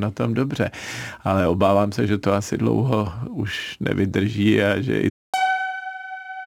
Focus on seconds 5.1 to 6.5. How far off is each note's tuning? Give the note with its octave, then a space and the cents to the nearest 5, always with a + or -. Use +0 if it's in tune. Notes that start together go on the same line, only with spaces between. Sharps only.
F#5 +40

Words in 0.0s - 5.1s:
na tom dobře. Ale obávám se, že to asi dlouho už nevydrží a že i